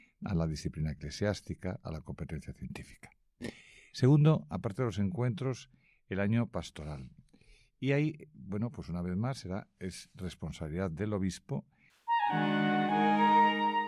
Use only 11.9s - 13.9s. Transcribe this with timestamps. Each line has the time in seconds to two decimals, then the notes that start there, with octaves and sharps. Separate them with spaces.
12.08 A#5
12.20 G#5
12.30 D#3 G#3 D4 F#4 F#5
12.89 G#3 D#4 A#4 G#5
13.18 A#5